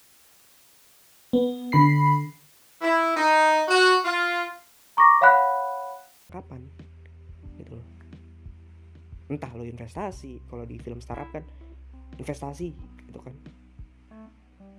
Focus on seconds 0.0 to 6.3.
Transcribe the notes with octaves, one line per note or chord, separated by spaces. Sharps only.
B3
D3 B5 C7
E4
D#4
F#4
F4
A#5 C#6 D6 A#6
C#5 F5 F#5 B5 F#6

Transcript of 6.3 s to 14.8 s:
kapan? Gitu loh. Entah lo investasi kalau di film startup kan investasi gitu kan.